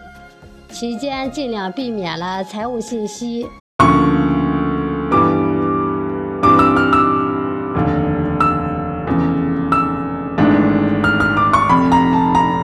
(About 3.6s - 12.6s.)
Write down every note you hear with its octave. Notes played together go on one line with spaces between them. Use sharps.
D2 C#3 F3 A#3 C#6
G2 E3 G3 B3 D6
G2 E3 G3 C4 D6
E6
F6
E6
F1 D#2 D3
E6
F1 E2 C#3
E6
G#1 G#2 E3 A3 D4
F6
F6
D6
C#6
F1 F2 C3 B5
A#5
A5
A#5